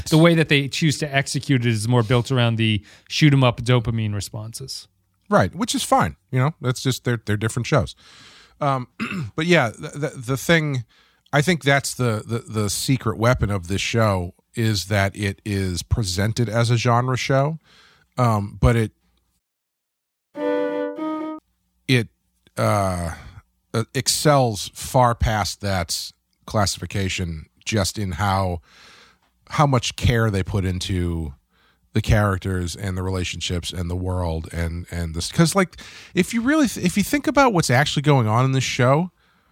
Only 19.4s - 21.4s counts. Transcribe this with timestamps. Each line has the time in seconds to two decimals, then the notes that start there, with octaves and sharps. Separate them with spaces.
20.37 D4 B4
20.98 D#4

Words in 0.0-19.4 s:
the way that they choose to execute it is more built around the shoot 'em up dopamine responses. Right, which is fine. You know, that's just they're they're different shows. Um, but yeah, the, the the thing, I think that's the, the the secret weapon of this show is that it is presented as a genre show, um, but it